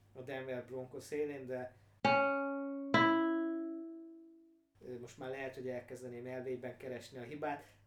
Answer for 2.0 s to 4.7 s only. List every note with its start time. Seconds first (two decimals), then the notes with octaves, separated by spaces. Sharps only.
2.05 C#4
2.94 E4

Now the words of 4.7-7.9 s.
most már lehet, hogy elkezdeném elvében keresni a hibát.